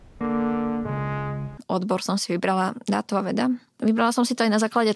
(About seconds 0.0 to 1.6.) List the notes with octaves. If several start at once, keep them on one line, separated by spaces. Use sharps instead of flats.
D3 A#3
C#2 G#2 G#3